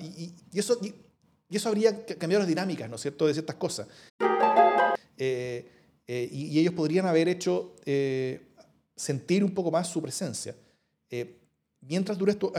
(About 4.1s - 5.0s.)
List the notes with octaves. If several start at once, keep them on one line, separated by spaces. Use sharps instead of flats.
G4 G#4 A#4
C#5 A5
G#4 C#5 F5
C5 B5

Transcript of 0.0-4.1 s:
Y, y, eso... Y eso habría cambiado las dinámicas, ¿no es cierto?, de ciertas cosas.